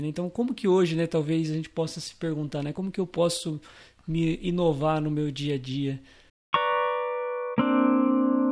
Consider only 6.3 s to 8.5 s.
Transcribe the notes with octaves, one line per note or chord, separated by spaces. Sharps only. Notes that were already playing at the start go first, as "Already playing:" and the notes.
B4 D5 A#5 C#6
A#3 C4 D4